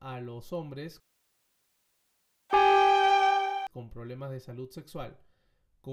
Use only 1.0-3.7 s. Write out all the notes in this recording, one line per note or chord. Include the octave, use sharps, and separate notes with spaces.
G4 G5 G#5